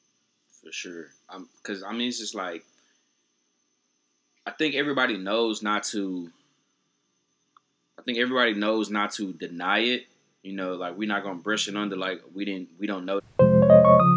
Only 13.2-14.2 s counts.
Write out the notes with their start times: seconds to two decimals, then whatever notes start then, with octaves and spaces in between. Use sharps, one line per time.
13.39 F2 C3 F3 G#3 C5
13.62 C#5
13.70 D#5
13.85 C#6
14.00 C#3 F3 D#6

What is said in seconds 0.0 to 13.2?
for sure. Um, cause I mean, it's just like I think everybody knows not to. I think everybody knows not to deny it. You know, like we're not gonna brush it under like we didn't, we don't know